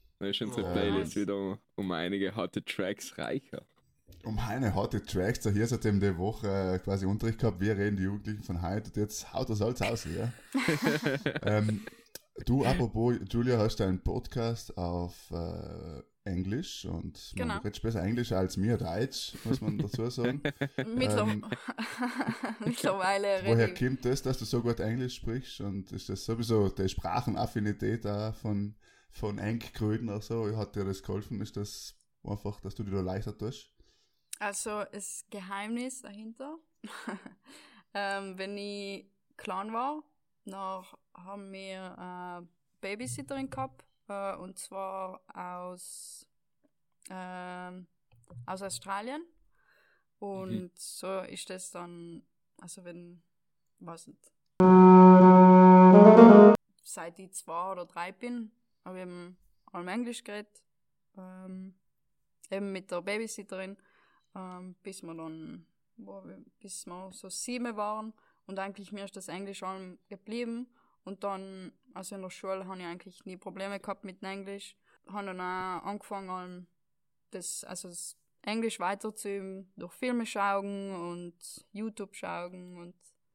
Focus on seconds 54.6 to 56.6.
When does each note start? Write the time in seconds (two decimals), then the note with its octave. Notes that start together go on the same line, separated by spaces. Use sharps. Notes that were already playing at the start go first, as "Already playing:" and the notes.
Already playing: F#3
55.21 F#3
55.93 G#3
56.05 A3
56.17 A#3
56.29 G#3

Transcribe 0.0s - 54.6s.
Da ist unsere Oh. Playlist wieder um einige harte Tracks reicher. Um eine harte Tracks, da hier seitdem die Woche äh, quasi Unterricht gehabt, wir reden die Jugendlichen von heute und jetzt haut das alles aus, ja. ähm, du, apropos, Julia, hast einen Podcast auf äh, Englisch und Genau. man redet besser Englisch als mir Deutsch, muss man dazu sagen. Mittler Ähm, Mittlerweile Woher kommt das, dass du so gut Englisch sprichst und ist das sowieso die Sprachenaffinität auch von, von Enk Grödner so? Hat dir das geholfen? Ist das einfach, dass du dir da leichter tust? Also das Geheimnis dahinter. ähm, wenn ich klein war, dann haben wir eine Babysitterin gehabt, äh, und zwar aus, ähm, aus Australien. Und so ist das dann, also wenn, weiß nicht,